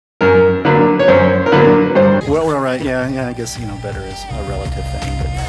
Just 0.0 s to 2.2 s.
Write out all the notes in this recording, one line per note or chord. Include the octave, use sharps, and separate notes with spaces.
F#2 A#4
D3 F#3 A#3 B4
C#5
F#2 C5
A#4
D3 F#3 A#3 B4
G2 C5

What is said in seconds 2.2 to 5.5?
Well, well, right, yeah, yeah. I guess you know better is a relative thing, but